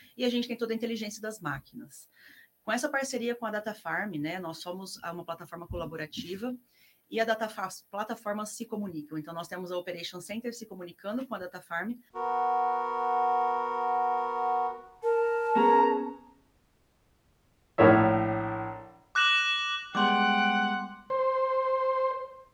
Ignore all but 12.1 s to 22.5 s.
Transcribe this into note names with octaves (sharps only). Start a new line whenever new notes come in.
B3 F#4 A#4
A#4 A5
B3 C#4 G#4 A#5
A#1 A2 A#4 C#5 E5
D6 F#6 A#6 E7 F#7
G3 G#3 B3 F#5 G5 C6 D6
C5